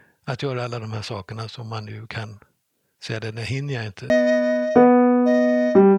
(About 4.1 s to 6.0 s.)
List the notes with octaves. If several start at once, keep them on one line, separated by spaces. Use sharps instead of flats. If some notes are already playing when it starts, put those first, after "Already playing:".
Already playing: B3 D#5
B3
D#5
G3